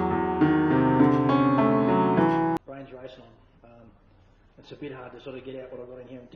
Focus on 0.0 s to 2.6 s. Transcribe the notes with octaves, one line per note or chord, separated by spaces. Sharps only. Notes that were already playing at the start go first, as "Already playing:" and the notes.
Already playing: E2 F#3
E2
D#3
C3
D3
C#4
A3
F#3
E3